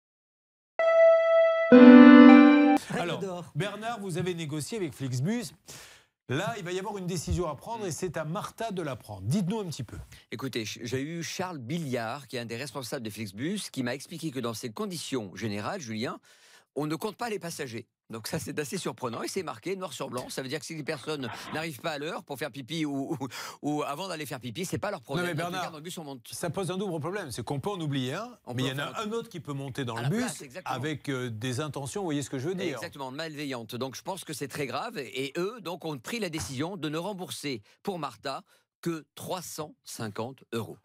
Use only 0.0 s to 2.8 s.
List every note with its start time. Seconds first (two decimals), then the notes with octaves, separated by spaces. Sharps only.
0.79 E5
1.72 B3 C4 D4 B4
2.29 G5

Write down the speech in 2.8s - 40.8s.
Alors. Bernard, vous avez négocié avec Flixbus. Là, il va y avoir une décision à prendre et c'est à Martha de la prendre. Dites-nous un petit peu. Écoutez, j'ai eu Charles Billiard, qui est un des responsables de Flixbus, qui m'a expliqué que dans ces conditions générales, Julien, on ne compte pas les passagers. Donc ça, c'est assez surprenant. Et c'est marqué noir sur blanc. Ça veut dire que si les personnes n'arrivent pas à l'heure pour faire pipi ou, ou, ou avant d'aller faire pipi, c'est pas leur problème. Non, mais Bernard, dans le bus, on monte. Ça pose un double problème, c'est qu'on peut en oublier un, On mais il y en a un autre qui peut monter dans À le bus place, avec euh, des intentions, vous voyez ce que je veux dire Exactement, malveillante. Donc je pense que c'est très grave. Et eux, donc, ont pris la décision de ne rembourser pour Martha que 350 euros.